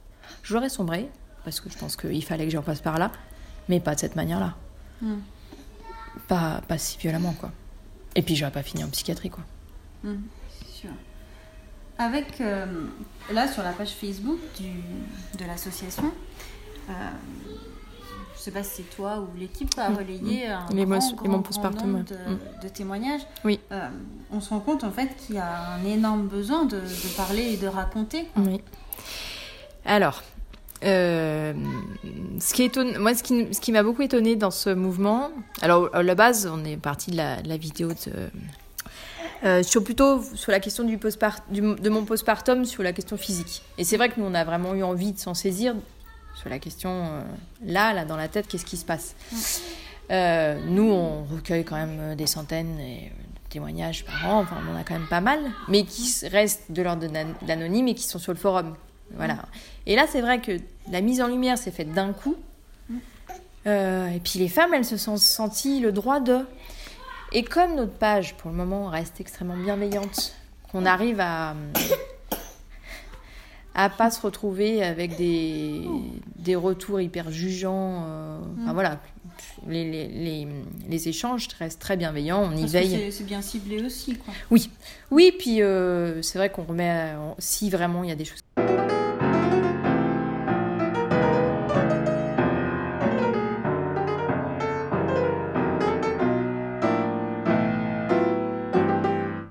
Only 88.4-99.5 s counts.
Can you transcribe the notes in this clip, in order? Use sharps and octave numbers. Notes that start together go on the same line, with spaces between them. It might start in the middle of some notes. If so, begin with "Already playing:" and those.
A#1 A#2 G3 B3 E4 F4
F#4
G4
G#4
F#2 C#3 F#3 A3 C4
E4
F4
F#4
F4
C#2 C3 E3 A3 C4 F4
A#1 A2 F3
E4
A#4
E1 D#2 C#3 E3 G#3 B4
A#4
B4
D5
C#2 C#3 E3 A3 C#5
D#5
D#5
F#1 E2 C3 F3
C2 A#2 F#3 A3 C#5
C5
B4
A#4
G#4
F#1 F#2 D3 F#3
G4
G#4
A#4
G1 F2 C#3
A4
F#1 F#2 C#3 E3 G3
C5
B4
A#4
F1 E2 C3 D#3 F#3
G#4
A4
A4
B1 B2 F#3 F4
A2 F3 A#3 D4 E4
B1 A2 E3 A3 E4
A2 F#3 B3 E4 F4
G2 E3 A3 C4 F#4
G4
G4